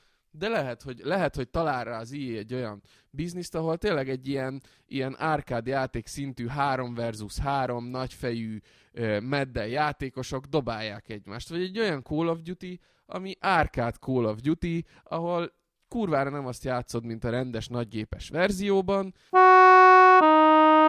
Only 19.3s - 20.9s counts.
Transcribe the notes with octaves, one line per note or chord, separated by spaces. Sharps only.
F#4
D#4